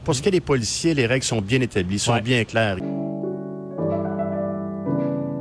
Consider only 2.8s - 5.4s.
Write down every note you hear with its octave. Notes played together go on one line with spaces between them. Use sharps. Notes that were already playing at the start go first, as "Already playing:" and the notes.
Already playing: D3 G3 C#4 E4
E4
F#4
C#5
G2 E3 A3 D5
E5
F#5
E5
D5
C#3 E3 B3 D4 B4